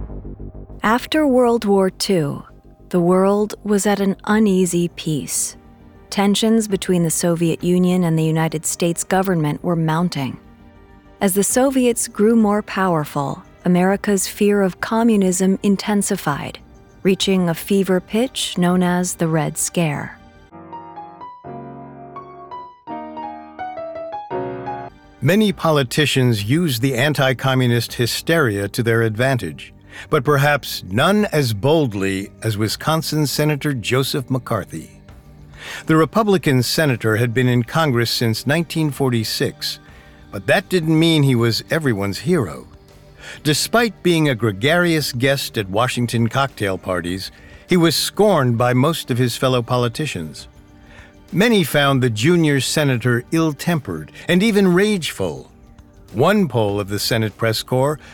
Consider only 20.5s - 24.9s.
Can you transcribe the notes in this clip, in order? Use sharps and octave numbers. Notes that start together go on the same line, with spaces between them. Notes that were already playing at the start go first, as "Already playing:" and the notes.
Already playing: F#2 E3 A#3
A#5
G#5
B5
C#2 C#3 F#3 A#3
C#6
B5
D#2 D#3 A#3 D#4 A#5
A#5
G#5
F#5
E5
E5
G#5
C#2 B2 F#3 C#4 A#5
G#5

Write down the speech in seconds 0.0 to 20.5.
After World War II, the world was at an uneasy peace. Tensions between the Soviet Union and the United States government were mounting. As the Soviets grew more powerful, America's fear of communism intensified, reaching a fever pitch known as the Red Scare.